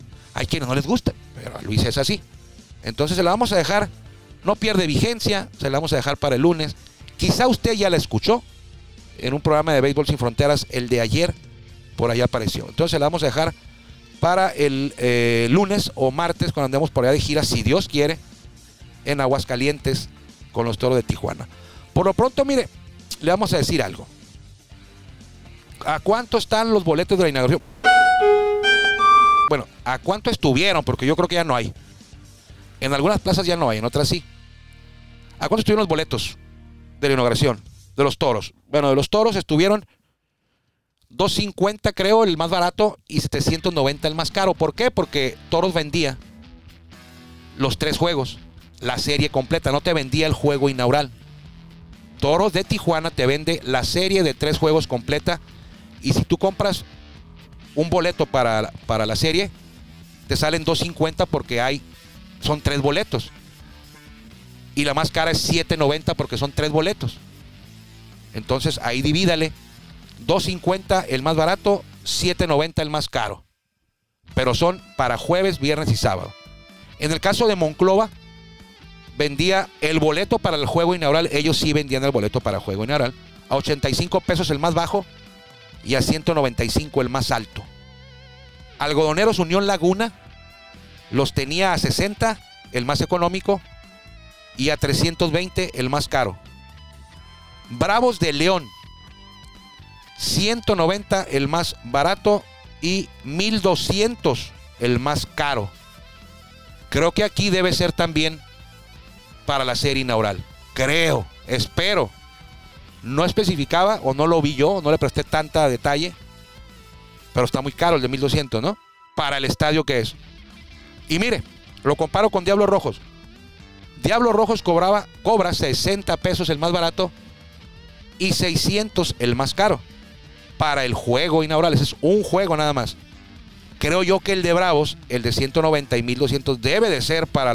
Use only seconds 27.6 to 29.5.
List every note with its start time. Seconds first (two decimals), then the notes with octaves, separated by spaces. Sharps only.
27.84 F#5
28.20 G#4
28.64 G5
28.99 D6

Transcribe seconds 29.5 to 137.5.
Bueno, ¿a cuánto estuvieron? Porque yo creo que ya no hay. En algunas plazas ya no hay, en otras sí. ¿A cuánto estuvieron los boletos de la inauguración? De los toros. Bueno, de los toros estuvieron 250 creo el más barato y 790 el más caro. ¿Por qué? Porque Toros vendía los tres juegos, la serie completa, no te vendía el juego inaugural. Toros de Tijuana te vende la serie de tres juegos completa y si tú compras un boleto para, para la serie, te salen 250 porque hay, son tres boletos. Y la más cara es 790 porque son tres boletos. Entonces ahí divídale 2.50 el más barato, 7.90 el más caro. Pero son para jueves, viernes y sábado. En el caso de Monclova, vendía el boleto para el juego inaugural. Ellos sí vendían el boleto para el juego inaugural. A 85 pesos el más bajo y a 195 el más alto. Algodoneros Unión Laguna los tenía a 60 el más económico y a 320 el más caro. Bravos de León 190 el más barato y 1200 el más caro. Creo que aquí debe ser también para la serie inaugural. Creo, espero. No especificaba o no lo vi yo, no le presté tanta detalle. Pero está muy caro el de 1200, ¿no? Para el estadio que es. Y mire, lo comparo con Diablos Rojos. Diablos Rojos cobraba, cobra 60 pesos el más barato y 600 el más caro para el juego inaugural. Ese es un juego nada más. Creo yo que el de Bravos, el de 190 y 1200, debe de ser para